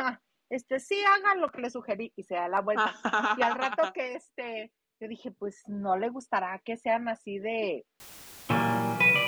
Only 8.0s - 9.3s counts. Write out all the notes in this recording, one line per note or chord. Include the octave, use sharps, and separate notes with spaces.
A#2 E3 F#3 G3 A#3
B1 B4
C#2 D5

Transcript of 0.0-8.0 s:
este, sí, hagan lo que le sugerí y se da la vuelta. y al rato que este, yo dije, pues no le gustará que sean así de